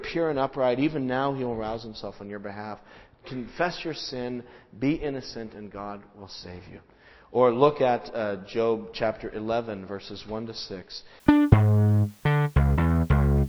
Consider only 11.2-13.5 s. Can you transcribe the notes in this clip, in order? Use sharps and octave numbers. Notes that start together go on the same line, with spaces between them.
D4
G#2
D3
C#2
E2
C#2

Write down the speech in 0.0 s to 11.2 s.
pure and upright, even now He will rouse Himself on your behalf. Confess your sin, be innocent, and God will save you. Or look at uh, Job chapter 11, verses 1 to 6.